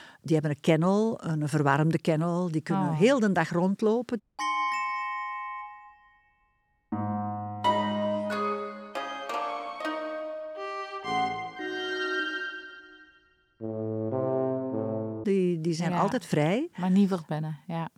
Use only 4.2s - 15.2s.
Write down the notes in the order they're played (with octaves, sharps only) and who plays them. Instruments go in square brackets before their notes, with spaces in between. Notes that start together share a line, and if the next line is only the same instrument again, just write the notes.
[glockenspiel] G#5 C6 A#6 C#7 G7
A#6 E7
[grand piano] G#2
[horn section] G#3 [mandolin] D#4 [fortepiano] B5
[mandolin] G#4 C#5 F#6
[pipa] C#3 G#4 [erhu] G6
[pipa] D3 A#3 [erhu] C#6
[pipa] D#4 D#5
[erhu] G4
[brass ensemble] A1 G#4 F#5 [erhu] C6
[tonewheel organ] D#4 F#4 A#6 [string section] F6 G6
[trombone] A2
C3
A2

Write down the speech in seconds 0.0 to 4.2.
die hebben een kennel, een verwarmde kennel. Die kunnen Oh. heel de dag rondlopen.